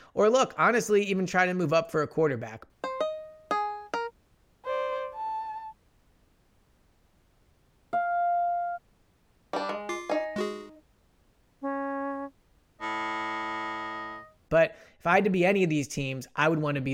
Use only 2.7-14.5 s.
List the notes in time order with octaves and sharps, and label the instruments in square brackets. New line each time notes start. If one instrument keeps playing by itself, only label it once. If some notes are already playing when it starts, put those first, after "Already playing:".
[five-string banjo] C5
D#5
G#4
A#4
[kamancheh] C5 D5
A5
[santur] F5
[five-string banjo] G3 D4
G#3
[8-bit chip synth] F4 D6 C7
[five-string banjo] D#4 G#5
[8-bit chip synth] G#3 F#4 G#4
[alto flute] C#4
[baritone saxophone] A2 [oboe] D#5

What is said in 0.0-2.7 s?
Or look, honestly, even try to move up for a quarterback.